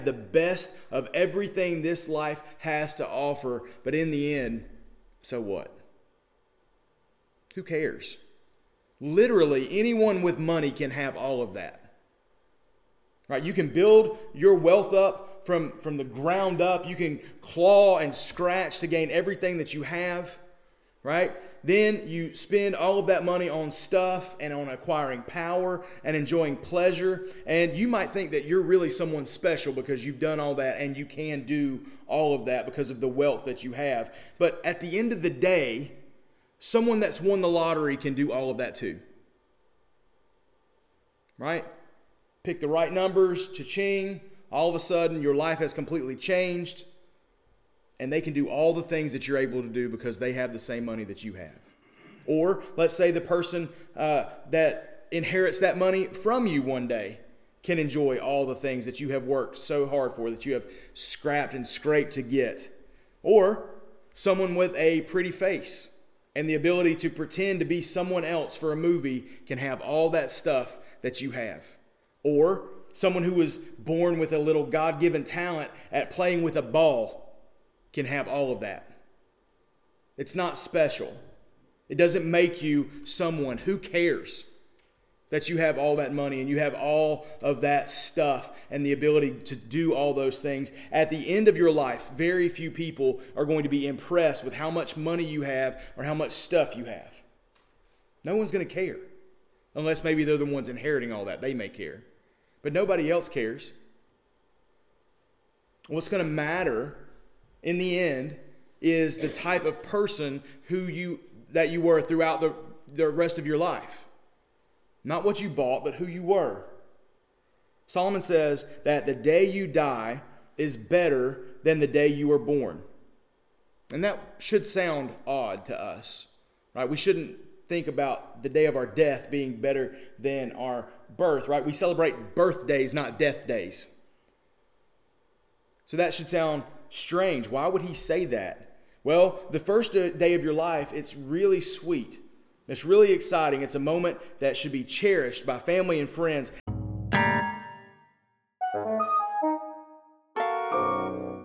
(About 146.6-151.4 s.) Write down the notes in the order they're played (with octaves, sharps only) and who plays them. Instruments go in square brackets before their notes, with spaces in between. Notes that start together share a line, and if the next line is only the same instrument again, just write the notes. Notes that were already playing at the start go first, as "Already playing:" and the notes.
[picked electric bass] B1 G#2
[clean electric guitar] D2 G3 [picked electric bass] G2 A#2 G#3 [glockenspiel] A#5 G#6
[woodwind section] F#5
G#2
A3
D#6
G#5
D#4
[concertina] F#4 A#4 C#6 [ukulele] A4 F5
[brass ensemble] B1 F#2 [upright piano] C5 D6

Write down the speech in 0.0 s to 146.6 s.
the best of everything this life has to offer, but in the end, so what? Who cares? Literally, anyone with money can have all of that. Right? You can build your wealth up from, from the ground up. You can claw and scratch to gain everything that you have. Right? Then you spend all of that money on stuff and on acquiring power and enjoying pleasure. And you might think that you're really someone special because you've done all that and you can do all of that because of the wealth that you have. But at the end of the day, someone that's won the lottery can do all of that too. Right? Pick the right numbers, cha-ching, all of a sudden your life has completely changed and they can do all the things that you're able to do because they have the same money that you have. Or let's say the person uh, that inherits that money from you one day can enjoy all the things that you have worked so hard for, that you have scrapped and scraped to get. Or someone with a pretty face and the ability to pretend to be someone else for a movie can have all that stuff that you have. Or someone who was born with a little God given talent at playing with a ball can have all of that. It's not special. It doesn't make you someone. Who cares that you have all that money and you have all of that stuff and the ability to do all those things? At the end of your life, very few people are going to be impressed with how much money you have or how much stuff you have. No one's going to care. Unless maybe they're the ones inheriting all that. They may care but nobody else cares. What's going to matter in the end is the type of person who you that you were throughout the, the rest of your life. Not what you bought, but who you were. Solomon says that the day you die is better than the day you were born. And that should sound odd to us, right? We shouldn't think about the day of our death being better than our birth, right? We celebrate birthdays, not death days. So that should sound strange. Why would he say that? Well, the first day of your life, it's really sweet. It's really exciting. It's a moment that should be cherished by family and friends.